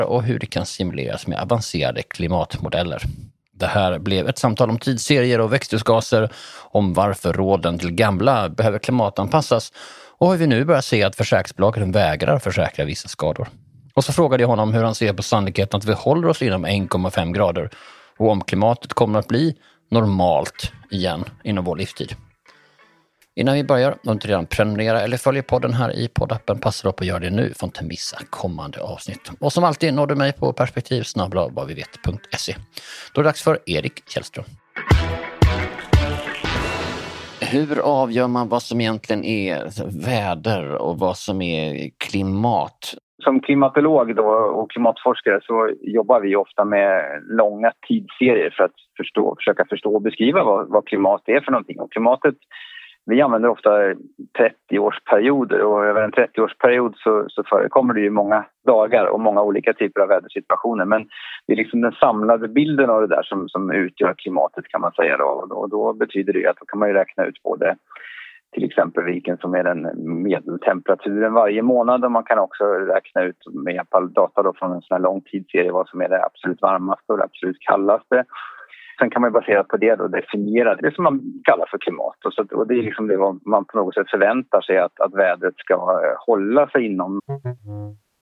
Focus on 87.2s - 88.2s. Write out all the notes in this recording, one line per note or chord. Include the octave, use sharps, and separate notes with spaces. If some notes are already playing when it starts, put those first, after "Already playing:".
C#3
B2
G#2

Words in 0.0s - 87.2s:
och hur det kan simuleras med avancerade klimatmodeller. Det här blev ett samtal om tidsserier och växthusgaser, om varför råden till gamla behöver klimatanpassas och hur vi nu börjar se att försäkringsbolagen vägrar försäkra vissa skador. Och så frågade jag honom hur han ser på sannolikheten att vi håller oss inom 1,5 grader och om klimatet kommer att bli normalt igen inom vår livstid. Innan vi börjar, om du inte redan prenumererar eller följer podden här i poddappen, passa då på att göra det nu för att inte missa kommande avsnitt. Och som alltid når du mig på perspektiv vad vi vet.se. Då är det dags för Erik Källström. Hur avgör man vad som egentligen är väder och vad som är klimat? Som klimatolog då och klimatforskare så jobbar vi ofta med långa tidsserier för att förstå, försöka förstå och beskriva vad, vad klimat är för någonting. Och klimatet vi använder ofta 30-årsperioder och över en 30-årsperiod så, så förekommer det ju många dagar och många olika typer av vädersituationer. Men det är liksom den samlade bilden av det där som, som utgör klimatet kan man säga. Då. Och då betyder det att då kan man ju räkna ut både till exempel vilken som är den medeltemperaturen varje månad och man kan också räkna ut med hjälp av data då från en sån här lång tidsserie vad som är det absolut varmaste och det absolut kallaste. Sen kan man baserat på det då definiera det som man kallar för klimat. Och, så, och det är liksom det man på något sätt förväntar sig att, att vädret ska eh, hålla sig inom